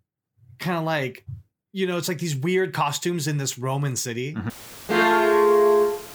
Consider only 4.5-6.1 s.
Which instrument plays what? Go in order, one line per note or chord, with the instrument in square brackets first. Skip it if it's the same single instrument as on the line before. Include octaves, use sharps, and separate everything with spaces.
[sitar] G#3 A3 F4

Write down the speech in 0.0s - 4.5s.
kind of like you know, it's like these weird costumes in this Roman city, Mhm.